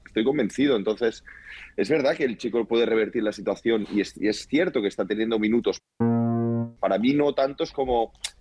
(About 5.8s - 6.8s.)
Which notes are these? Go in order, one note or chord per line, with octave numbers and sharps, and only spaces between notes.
A#2